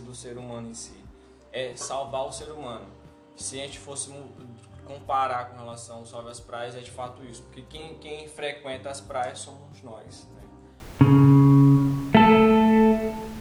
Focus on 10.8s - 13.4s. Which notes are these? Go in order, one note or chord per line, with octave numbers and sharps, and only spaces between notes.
C#3
A3 A4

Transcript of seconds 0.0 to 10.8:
do ser humano em si. É salvar o ser humano. Se a gente fosse comparar com relação Salve as Praias, é de fato isso. Porque quem, quem frequenta as praias somos nós, né?